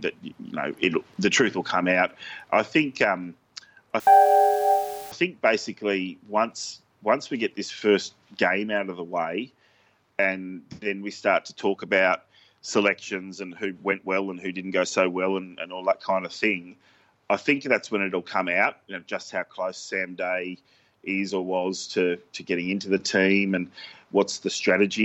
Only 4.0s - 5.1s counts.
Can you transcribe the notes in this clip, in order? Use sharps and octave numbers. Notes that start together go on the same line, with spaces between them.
G#4 D5 F#5 G5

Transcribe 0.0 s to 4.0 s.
that you know the truth will come out. I think um, I